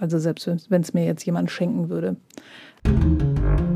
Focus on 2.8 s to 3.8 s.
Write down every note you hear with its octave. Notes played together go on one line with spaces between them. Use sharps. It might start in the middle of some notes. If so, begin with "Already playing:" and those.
C3 G#3
D#2 E3
C#3
G1
F3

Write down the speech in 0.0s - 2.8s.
Also selbst wenn es mir jetzt jemand schenken würde.